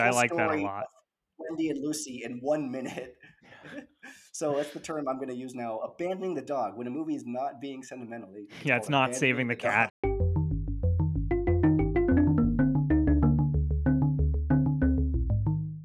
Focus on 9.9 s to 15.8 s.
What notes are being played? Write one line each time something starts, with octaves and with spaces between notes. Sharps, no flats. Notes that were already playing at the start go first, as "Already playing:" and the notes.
G1 G4
F2
D#3
G1
G1
F2
D#3
G1
G1 F4
F2 F4
D#3 D#4
G1 G4
G1 F4
C4
F2
D4
D#3
G1 A#3
D3 C4
D3
D2 D#4
D2 D4
D3 A#3
D3
D2
D2
D3 C4
D3
D2
D2
D3 C4
D3
D2 C4
D2
A#1
G#2
D#3